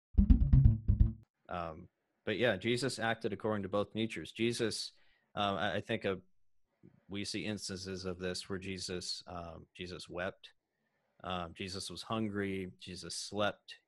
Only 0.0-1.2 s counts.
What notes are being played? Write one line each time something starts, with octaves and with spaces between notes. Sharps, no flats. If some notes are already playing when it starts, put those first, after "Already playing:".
G3
C4
D3
C3
A2
G2
A2